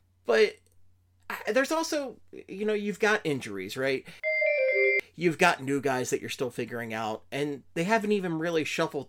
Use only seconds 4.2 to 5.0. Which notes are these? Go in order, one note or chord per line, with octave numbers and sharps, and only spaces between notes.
D#5 C7
D5
D7
C5 D7
C7
G4
C7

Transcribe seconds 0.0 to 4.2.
But there's also, you know, you've got injuries, right?